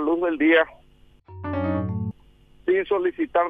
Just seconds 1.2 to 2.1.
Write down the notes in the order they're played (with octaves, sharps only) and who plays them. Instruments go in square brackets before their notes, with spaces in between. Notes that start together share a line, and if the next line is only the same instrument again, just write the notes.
[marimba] F#2
[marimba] F#2 [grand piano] D4
[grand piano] C#4
[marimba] F#3
[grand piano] D#4
[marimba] A2
A3